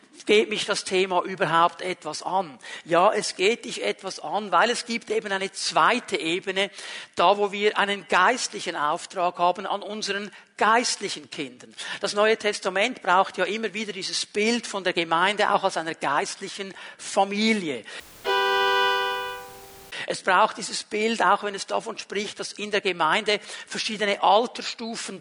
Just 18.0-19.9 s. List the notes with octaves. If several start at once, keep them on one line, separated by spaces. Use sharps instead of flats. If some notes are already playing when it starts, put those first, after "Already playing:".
G4 B4